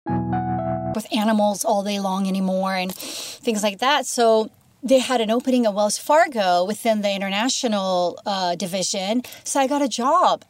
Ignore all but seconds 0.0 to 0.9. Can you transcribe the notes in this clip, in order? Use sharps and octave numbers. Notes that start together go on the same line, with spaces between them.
E2 B2 F#3 B3 E4 G#5
F#5
E5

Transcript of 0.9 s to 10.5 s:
with animals all day long anymore and things like that. So they had an opening at Wells Fargo within the international uh, division. So I got a job.